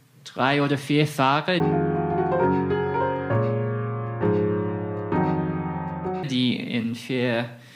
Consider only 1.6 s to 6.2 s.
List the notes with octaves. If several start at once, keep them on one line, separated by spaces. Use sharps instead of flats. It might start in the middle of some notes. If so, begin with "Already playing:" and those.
Already playing: F2 D#3 G#3 F#4
F4
F4
F4
F#4
C5
F#2 C#3 F#3 A#4
G#4
A#4
C5
A#2 G#3 C#5
G#2 F3 G#3
F2 D#3 F#3 D#4
F#3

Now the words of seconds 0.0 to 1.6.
drei oder vier Fahrer,